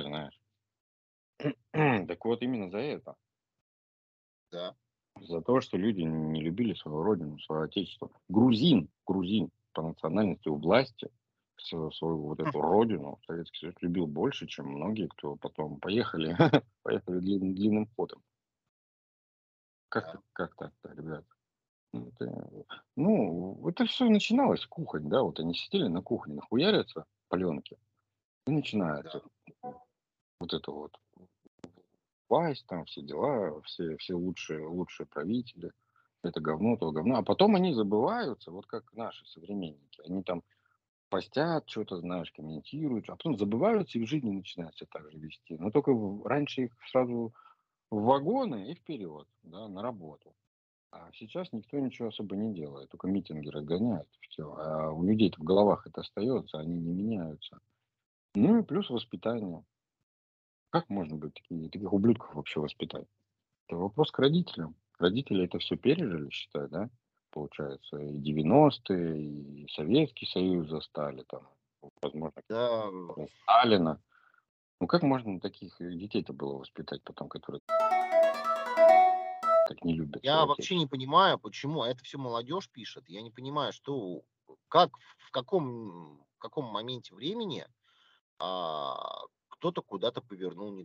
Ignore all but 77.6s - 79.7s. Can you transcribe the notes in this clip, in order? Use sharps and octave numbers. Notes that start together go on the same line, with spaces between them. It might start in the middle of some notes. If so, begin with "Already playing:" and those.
E5
A4
F#4
F#4
E4
C#5
D5
E5
C#5
B4
E4
F#4
E5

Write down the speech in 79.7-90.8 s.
так не любят? я вообще не понимаю, почему а это все молодежь пишет. Я не понимаю, что, как, в каком, в каком моменте времени а, кто-то куда-то повернул не